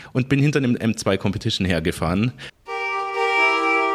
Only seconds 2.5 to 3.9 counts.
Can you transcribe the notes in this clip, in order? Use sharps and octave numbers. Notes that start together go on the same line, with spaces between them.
G4 A#4
G4
G4 A#4
E4
G4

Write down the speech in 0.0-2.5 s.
Und bin hinter einem M2 Competition hergefahren